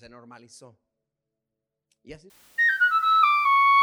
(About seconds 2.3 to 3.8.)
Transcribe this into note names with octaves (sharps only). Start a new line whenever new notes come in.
A#6
G6
F#6
E6
E6
D6
C#6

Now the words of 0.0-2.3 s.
se normalizó. Y así